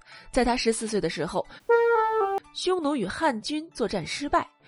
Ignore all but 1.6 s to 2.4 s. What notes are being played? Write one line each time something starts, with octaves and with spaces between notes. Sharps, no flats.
A#4
A4
G4